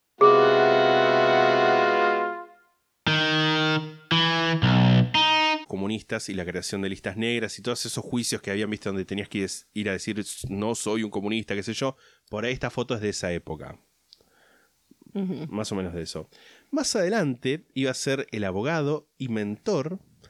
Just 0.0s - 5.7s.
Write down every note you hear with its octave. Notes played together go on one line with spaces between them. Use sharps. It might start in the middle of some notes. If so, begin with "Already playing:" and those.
C3 G#3 B3 F4 F#4 G#4 E5 F#5
D#3
E3
B1
D#4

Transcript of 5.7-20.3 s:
comunistas y la creación de listas negras y todos esos juicios que habían visto donde tenías que ir- ir a decir no soy un comunista, qué sé yo. Por ahí esta foto es de esa época. Más o menos de eso. Más adelante iba a ser el abogado y mentor